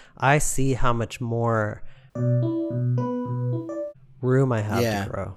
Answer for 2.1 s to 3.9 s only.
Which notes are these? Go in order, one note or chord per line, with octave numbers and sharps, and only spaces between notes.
B2 D5
E4
B2
B3 B4
B2
E4
D5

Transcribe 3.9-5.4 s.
room I have yeah, to grow.